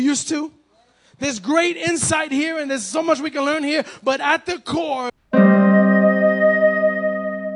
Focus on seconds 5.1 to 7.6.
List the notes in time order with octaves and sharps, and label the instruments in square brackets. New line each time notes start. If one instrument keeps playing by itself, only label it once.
[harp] G3 C4 [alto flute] D#5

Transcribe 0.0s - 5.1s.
used to? There's great insight here and there's so much we can learn here, but at the core